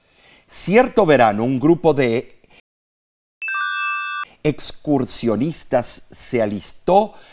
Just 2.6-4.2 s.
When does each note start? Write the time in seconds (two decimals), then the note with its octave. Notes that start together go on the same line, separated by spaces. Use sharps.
3.42 E7
3.48 G6
3.54 D6
3.61 F#6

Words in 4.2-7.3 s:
excursionistas se alistó